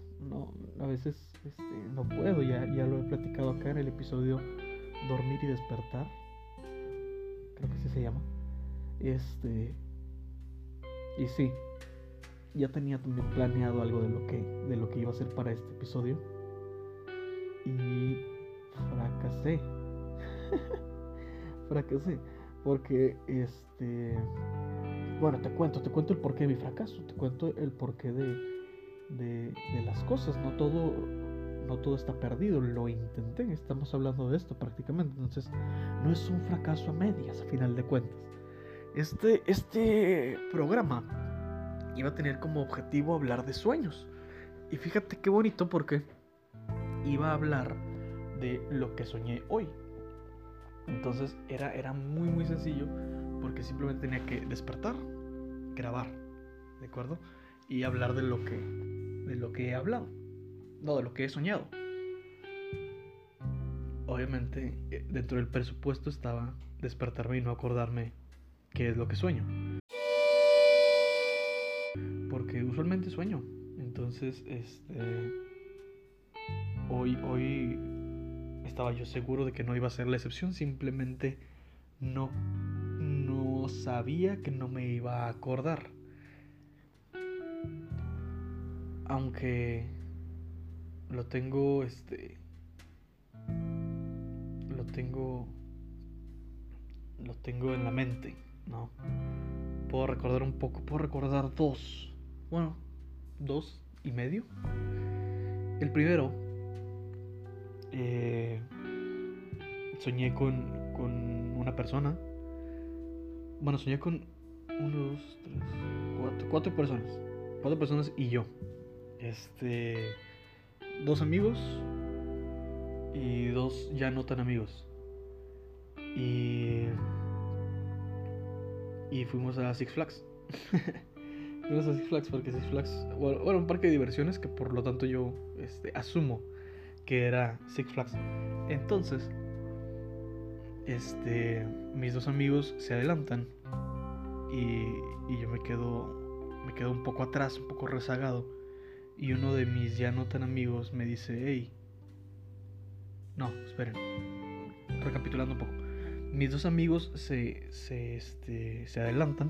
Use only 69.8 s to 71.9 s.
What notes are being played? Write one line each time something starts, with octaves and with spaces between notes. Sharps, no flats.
B4 D5